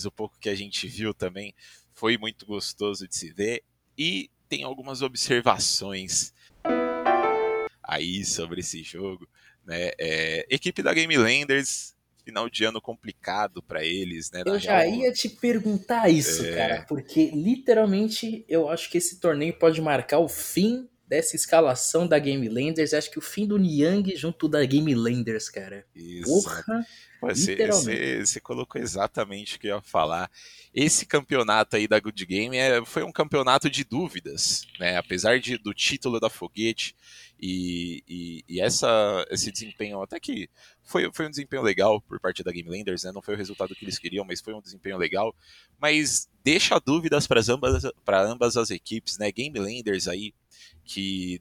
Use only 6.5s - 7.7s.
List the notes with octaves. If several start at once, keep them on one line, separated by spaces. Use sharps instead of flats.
B3 E4
F4 F#4 D5 E5 G5
A4